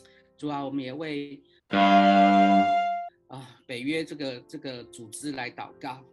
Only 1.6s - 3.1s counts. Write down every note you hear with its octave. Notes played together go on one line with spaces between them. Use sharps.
G2 F5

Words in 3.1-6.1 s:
啊、北约这个这个组织来祷告。